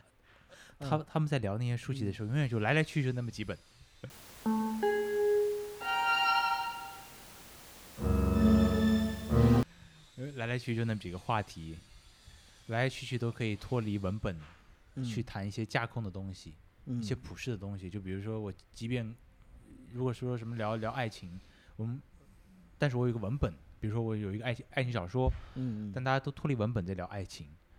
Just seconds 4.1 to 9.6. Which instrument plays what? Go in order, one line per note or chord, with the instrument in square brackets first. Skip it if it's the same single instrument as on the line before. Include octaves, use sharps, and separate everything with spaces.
[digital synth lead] A3
G#4
[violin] G5 A#5 [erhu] F6
[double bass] C#2 F#2
[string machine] A3 A6
[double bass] D2 A#2 [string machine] A#3 B3 G4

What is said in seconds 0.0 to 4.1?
他嗯。他们在聊那些书籍的时候，永远就来来去去就那么几本，